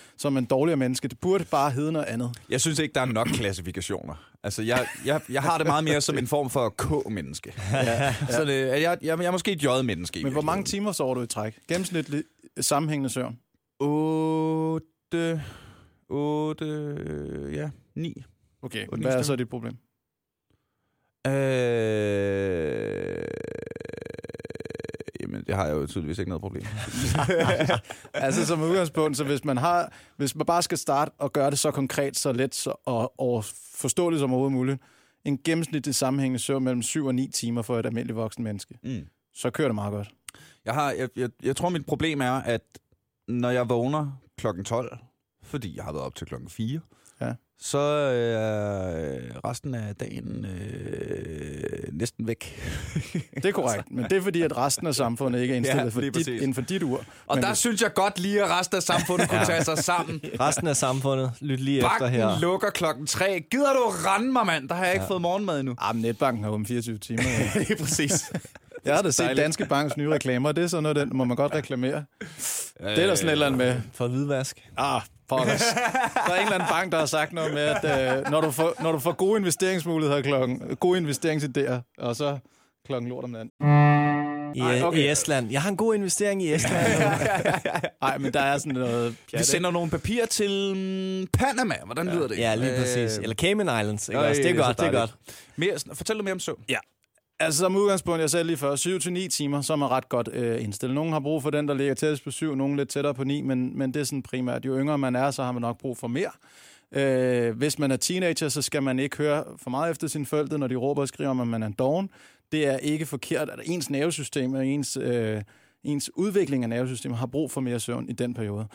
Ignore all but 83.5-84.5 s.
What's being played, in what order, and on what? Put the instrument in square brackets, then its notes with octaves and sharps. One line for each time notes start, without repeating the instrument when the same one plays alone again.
[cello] D3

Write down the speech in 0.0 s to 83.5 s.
som en dårligere menneske. Det burde bare hedde noget andet. Jeg synes ikke, der er nok klassifikationer. Altså, jeg, jeg, jeg har det meget mere som en form for K-menneske. Ja, ja. Så det, jeg, jeg, jeg er måske et J-menneske. Men hvor mange timer sover du i træk? Gennemsnitlig sammenhængende søvn? 8, 8, ja, 9. Okay, Otte, ni hvad er så dit problem? Øh, jamen, det har jeg jo tydeligvis ikke noget problem. altså som udgangspunkt, så hvis man har, hvis man bare skal starte og gøre det så konkret, så let så, og, og forståeligt som overhovedet muligt, en gennemsnitlig sammenhængende søvn mellem 7 og 9 timer for et almindeligt voksen menneske, Mm. så kører det meget godt. Jeg, har, jeg, jeg, jeg tror, mit problem er, at når jeg vågner klokken 12, fordi jeg har været op til klokken 4, Ja. så er øh, resten af dagen øh, næsten væk. Det er korrekt, men det er fordi, at resten af samfundet ikke er indstillet Ja, for dit, præcis. inden for dit ur. Og Men der hvis- synes jeg godt lige, at resten af samfundet kunne tage sig sammen. Resten af samfundet, lyt lige efter her. Banken lukker klokken 3. Gider du rende mig, mand? Der har jeg ikke ja. fået morgenmad endnu. Ah, men netbanken har åbent 24 timer. Ja. Lige præcis. Jeg har da set Dejligt. Danske Banks nye reklamer. Det er sådan noget, den må man godt reklamere. Det er der sådan et eller andet med. For hvidvask. Ah, pokkers. Der er en eller anden bank, der har sagt noget med, at øh, når, du får, når du får gode investeringsmuligheder klokken, gode investeringsidéer, og så klokken lort om natten.